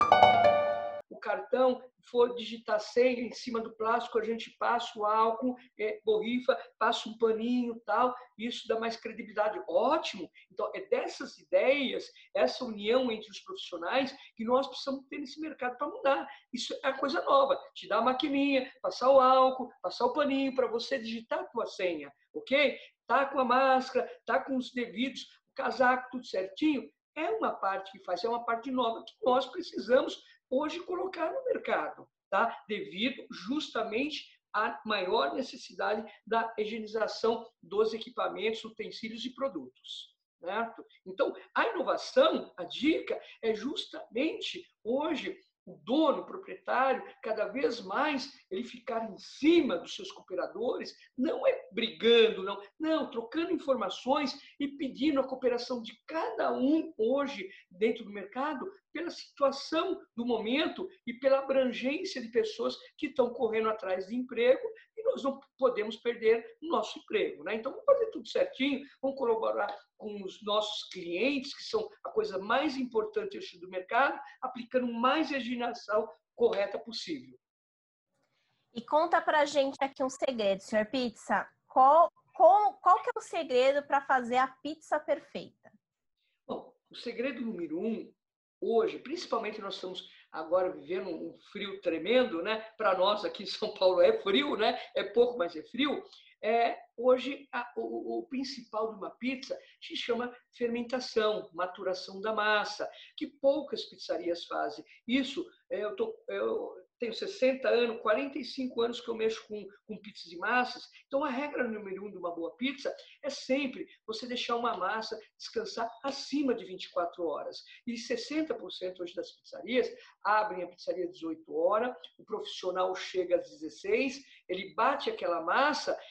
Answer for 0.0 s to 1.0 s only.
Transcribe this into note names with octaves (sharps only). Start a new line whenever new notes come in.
D6
F#5
F#5
F5
D5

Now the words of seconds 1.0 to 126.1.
o cartão, for digitar senha em cima do plástico, a gente passa o álcool, é, borrifa, passa um paninho tal, isso dá mais credibilidade. Ótimo! Então, é dessas ideias, essa união entre os profissionais que nós precisamos ter nesse mercado para mudar. Isso é coisa nova. Te dar a maquininha, passar o álcool, passar o paninho para você digitar a tua senha, ok? Tá com a máscara, tá com os devidos, o casaco, tudo certinho. É uma parte que faz, é uma parte nova que nós precisamos hoje colocar no mercado, tá? Devido justamente à maior necessidade da higienização dos equipamentos, utensílios e produtos. Certo? Então, a inovação, a dica é justamente hoje o dono, o proprietário, cada vez mais ele ficar em cima dos seus cooperadores, não é brigando, não, não, trocando informações e pedindo a cooperação de cada um hoje dentro do mercado pela situação do momento e pela abrangência de pessoas que estão correndo atrás de emprego e nós não podemos perder o nosso emprego. Né? Então, vamos fazer tudo certinho, vamos colaborar com os nossos clientes, que são a coisa mais importante do mercado, aplicando mais legislação correta possível. E conta para a gente aqui um segredo, senhor Pizza. Qual, qual, qual que é o segredo para fazer a pizza perfeita? Bom, o segredo número um hoje, principalmente nós estamos agora vivendo um frio tremendo, né? Para nós aqui em São Paulo é frio, né? É pouco, mas é frio. É, hoje, a, o, o, principal de uma pizza se chama fermentação, maturação da massa, que poucas pizzarias fazem. Isso, é, eu, eu tenho 60 anos, 45 anos que eu mexo com, com pizzas e massas. Então, a regra número um de uma boa pizza é sempre você deixar uma massa descansar acima de 24 horas. E 60% hoje das pizzarias abrem a pizzaria às 18 horas, o profissional chega às 16, ele bate aquela massa